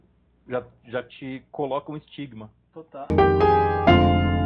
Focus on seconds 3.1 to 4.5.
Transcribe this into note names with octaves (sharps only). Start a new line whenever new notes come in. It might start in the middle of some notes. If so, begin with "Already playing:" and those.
Already playing: F2 D#3 G#3
G4 G5
G#4 G#5
F1 F2 D3 G#3 C4 F4 F5